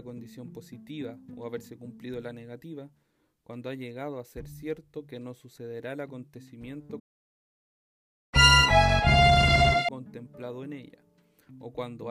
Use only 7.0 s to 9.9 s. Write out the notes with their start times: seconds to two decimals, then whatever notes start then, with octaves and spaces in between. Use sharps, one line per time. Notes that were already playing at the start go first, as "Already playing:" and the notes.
8.36 C#2 B5 F6 B6
8.70 F#1 E5 G#5
9.04 E1 C#2 F5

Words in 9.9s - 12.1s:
contemplado en ella, o cuando